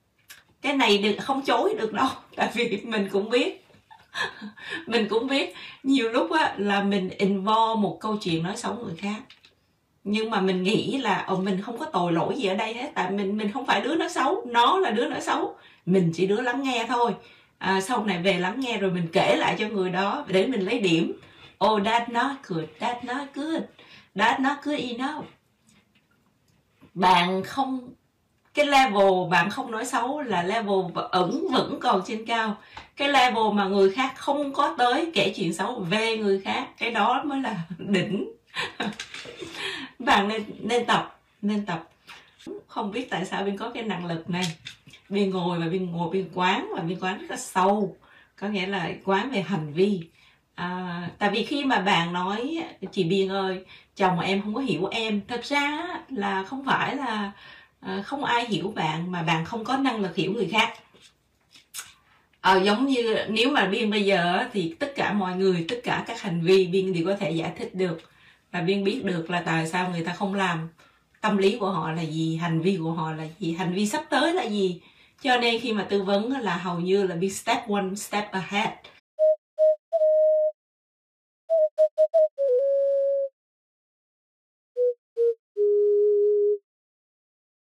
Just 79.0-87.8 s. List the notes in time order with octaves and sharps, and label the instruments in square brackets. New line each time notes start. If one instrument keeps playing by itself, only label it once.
[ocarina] D#5
D#5
E5
D#5
E5
D#5
D#5
D#5
E5
D#5
C#5
B4
C#5
B4
A#4
G#4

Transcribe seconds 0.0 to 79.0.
Cái này được, không chối được đâu, tại vì mình cũng biết. mình cũng biết nhiều lúc á là mình involve một câu chuyện nói xấu người khác. Nhưng mà mình nghĩ là ồ mình không có tội lỗi gì ở đây hết tại mình mình không phải đứa nói xấu nó là đứa nói xấu. Mình chỉ đứa lắng nghe thôi. À, sau này về lắng nghe rồi mình kể lại cho người đó để mình lấy điểm. Oh that not good that not good that not good enough. Bạn không cái level bạn không nói xấu là level ẩn vẫn còn trên cao cái level mà người khác không có tới kể chuyện xấu về người khác cái đó mới là đỉnh. Bạn nên nên tập nên tập. Không biết tại sao bên có cái năng lực này. Bên ngồi và bên ngồi bên quán và bên quán rất là sâu. Có nghĩa là quán về hành vi. À, tại vì khi mà bạn nói chị biên ơi chồng em không có hiểu em. Thật ra là không phải là à, không ai hiểu bạn mà bạn không có năng lực hiểu người khác à, giống như nếu mà biên bây giờ thì tất cả mọi người tất cả các hành vi biên đều có thể giải thích được. Và biên biết được là tại sao người ta không làm. Tâm lý của họ là gì hành vi của họ là gì hành vi sắp tới là gì. Cho nên khi mà tư vấn là hầu như là biên step one step ahead.